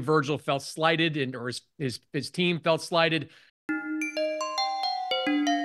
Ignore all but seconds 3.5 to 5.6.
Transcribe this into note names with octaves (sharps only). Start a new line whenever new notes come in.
D#4
D7
D#5
C6
G5
F#5
C5
D4
F5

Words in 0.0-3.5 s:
Vergil felt slighted and or his his, his team felt slighted